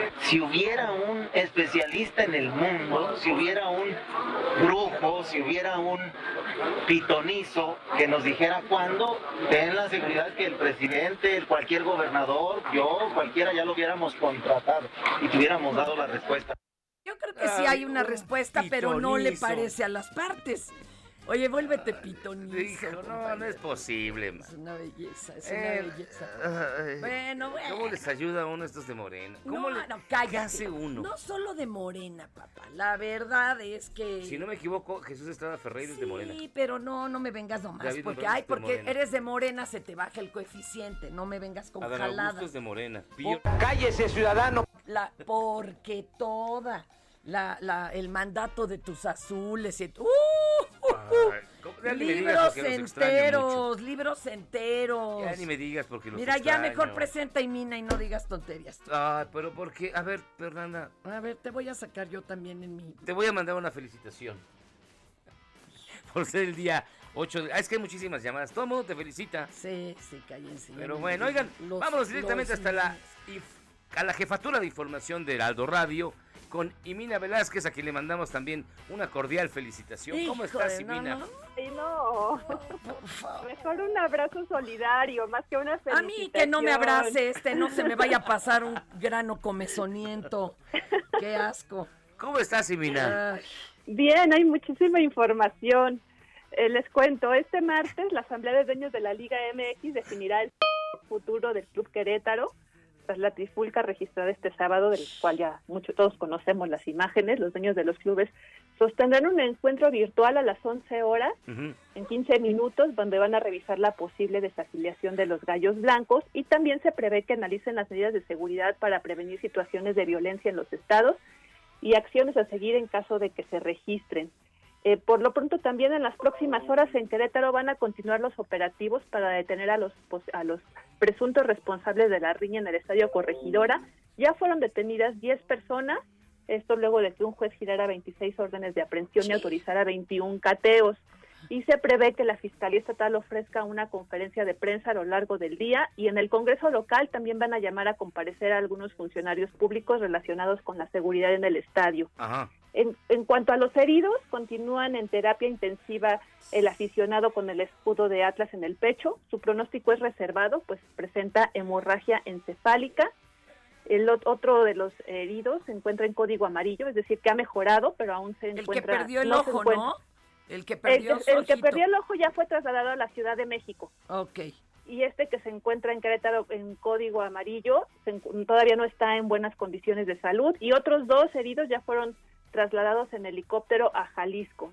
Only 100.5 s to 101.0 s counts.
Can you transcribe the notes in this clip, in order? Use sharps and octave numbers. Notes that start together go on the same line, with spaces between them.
D#5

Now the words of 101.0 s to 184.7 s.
futuro del Club Querétaro tras la trifulca registrada este sábado, del cual ya mucho, todos conocemos las imágenes. Los dueños de los clubes sostendrán un encuentro virtual a las 11 horas en 15 minutos donde van a revisar la posible desafiliación de los gallos blancos y también se prevé que analicen las medidas de seguridad para prevenir situaciones de violencia en los estados y acciones a seguir en caso de que se registren. Eh, por lo pronto también en las próximas horas en Querétaro van a continuar los operativos para detener a los a los presuntos responsables de la riña en el estadio Corregidora. Ya fueron detenidas 10 personas, esto luego de que un juez girara 26 órdenes de aprehensión y autorizara 21 cateos. Y se prevé que la Fiscalía Estatal ofrezca una conferencia de prensa a lo largo del día y en el Congreso local también van a llamar a comparecer a algunos funcionarios públicos relacionados con la seguridad en el estadio. Ajá. En, en cuanto a los heridos, continúan en terapia intensiva el aficionado con el escudo de Atlas en el pecho. Su pronóstico es reservado, pues presenta hemorragia encefálica. El ot- otro de los heridos se encuentra en código amarillo, es decir, que ha mejorado, pero aún se el que encuentra. perdió el no ojo, encuentra- ¿no? El que perdió el que ojito. perdió el ojo ya fue trasladado a la Ciudad de México. Ok. Y este que se encuentra en Querétaro en código amarillo se todavía no está en buenas condiciones de salud. Y otros dos heridos ya fueron trasladados en helicóptero a Jalisco.